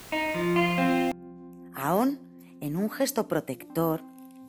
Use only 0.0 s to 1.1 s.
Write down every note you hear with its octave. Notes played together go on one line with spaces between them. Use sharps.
D#4
F3
F4
C4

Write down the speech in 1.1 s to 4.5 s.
Aún, en un gesto protector